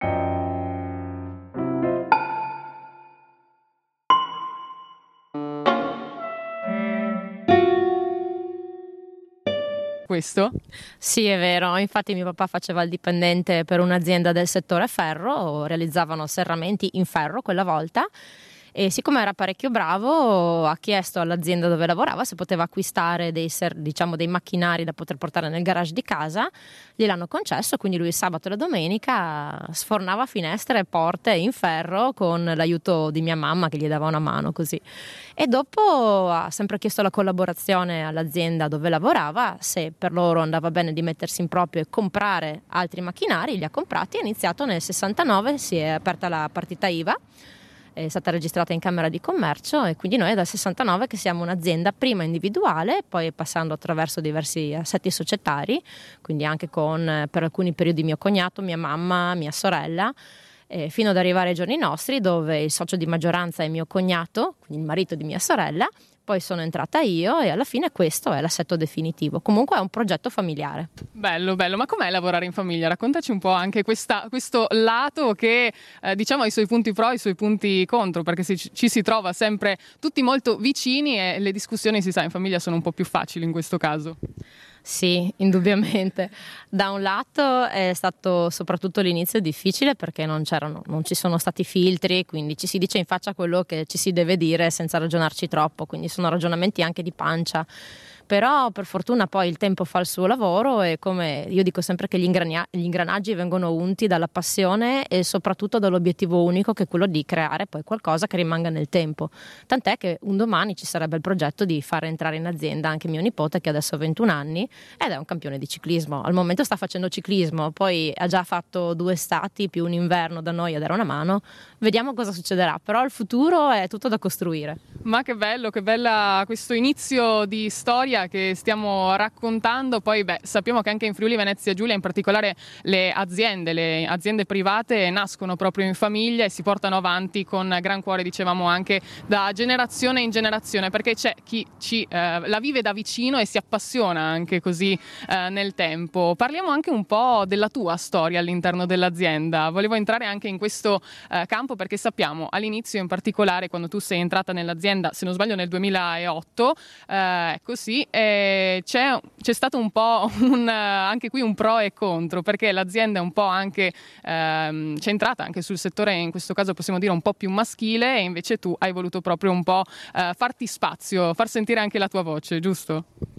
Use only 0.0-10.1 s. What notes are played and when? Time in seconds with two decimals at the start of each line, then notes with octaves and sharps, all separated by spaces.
0.01 F#2 F3 D5 D#5 G5 C#7
1.54 C3 F#3 E4
1.83 F4 C5 D#5 E5
2.12 A5
4.10 C6
5.34 D3
5.66 A#3 C#4 F4
5.80 D#1
6.18 E5
6.64 F#3 G3 A3
7.48 F4 F#4
9.47 D5